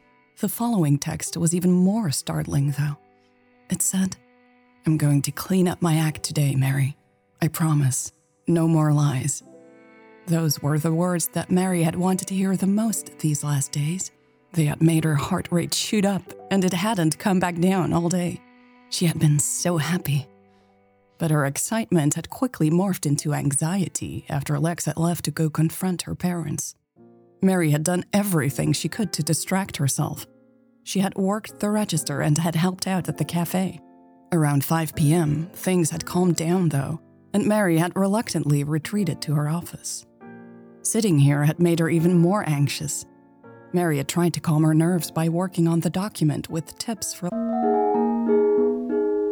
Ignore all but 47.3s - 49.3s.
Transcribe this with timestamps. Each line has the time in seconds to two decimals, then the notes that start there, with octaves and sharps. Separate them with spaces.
47.32 A#3 E5
47.49 E5
47.53 F#5
47.63 D#4 G#4
47.74 G#5
47.94 A#3 A#5
48.26 D#4 G#4
48.58 B3
48.90 D#4 G#4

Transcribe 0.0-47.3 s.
The following text was even more startling, though. It said, I'm going to clean up my act today, Mary. I promise. No more lies. Those were the words that Mary had wanted to hear the most these last days. They had made her heart rate shoot up, and it hadn't come back down all day. She had been so happy. But her excitement had quickly morphed into anxiety after Lex had left to go confront her parents. Mary had done everything she could to distract herself. She had worked the register and had helped out at the cafe. Around 5 p.m., things had calmed down, though, and Mary had reluctantly retreated to her office. Sitting here had made her even more anxious. Mary had tried to calm her nerves by working on the document with tips for